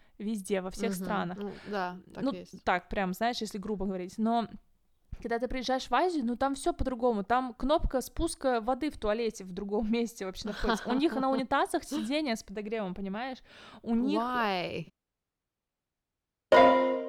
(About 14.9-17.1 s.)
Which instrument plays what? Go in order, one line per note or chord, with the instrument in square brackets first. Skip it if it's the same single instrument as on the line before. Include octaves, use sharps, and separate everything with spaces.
[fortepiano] C4 A#4 [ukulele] F4 B5 [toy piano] C5 [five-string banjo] D#5 F5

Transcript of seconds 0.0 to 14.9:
везде, во всех Мгм. странах. Ну, да, так ну, есть. так, прям, знаешь, если грубо говорить. Но когда ты приезжаешь в Азию, ну там все по-другому. Там кнопка спуска воды в туалете в другом месте вообще находится. У них на унитазах сиденье с подогревом, понимаешь? У них... Why?